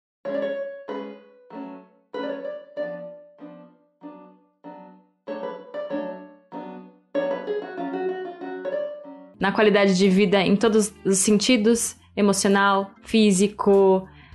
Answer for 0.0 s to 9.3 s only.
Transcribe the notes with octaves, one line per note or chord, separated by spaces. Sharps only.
G#3 C#4 C#5
D5
C#5
G#3 C#4 B4
F#3 A3 C#4
F#3 A3 C#4 B4
D5
C#5
D5
F3 B3 D4 D5
F3 B3 D4
F#3 B3 D4
F#3 B3 D4
F#3 A3 D4 C#5
B4
D5
F#3 A3 D4 C#5
F#3 B3 D4
F#3 B3 D4 C#5
B4
G#4
F#4
F#3 C#4 F4
F#4
F#4
F4
F#3 C#4 F#4
C#5
D5
F#3 C#4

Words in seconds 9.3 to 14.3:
na qualidade de vida em todos os sentidos, emocional, físico,